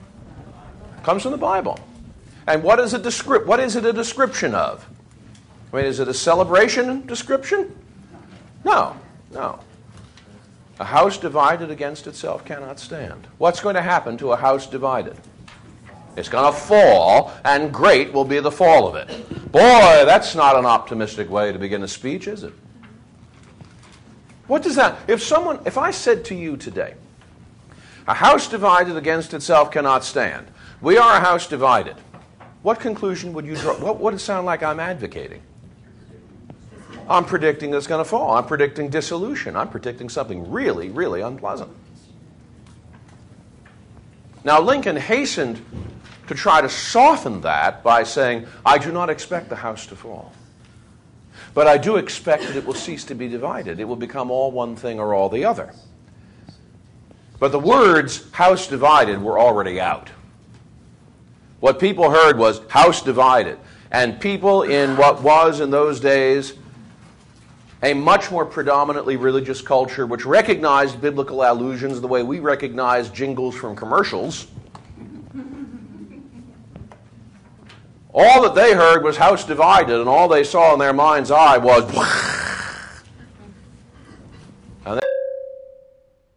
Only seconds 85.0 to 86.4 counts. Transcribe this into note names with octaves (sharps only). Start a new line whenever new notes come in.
C5 C#5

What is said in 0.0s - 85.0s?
comes from the Bible. And what is, a what is it a description of? I mean, is it a celebration description? No, no. A house divided against itself cannot stand. What's going to happen to a house divided? It's going to fall, and great will be the fall of it. Boy, that's not an optimistic way to begin a speech, is it? What does that? If someone, if I said to you today, a house divided against itself cannot stand. We are a house divided. What conclusion would you draw? What would it sound like I'm advocating? I'm predicting it's going to fall. I'm predicting dissolution. I'm predicting something really, really unpleasant. Now, Lincoln hastened to try to soften that by saying, I do not expect the house to fall. But I do expect that it will cease to be divided. It will become all one thing or all the other. But the words house divided were already out. What people heard was house divided. And people in what was in those days a much more predominantly religious culture which recognized biblical allusions the way we recognize jingles from commercials. All that they heard was house divided, and all they saw in their mind's eye was. And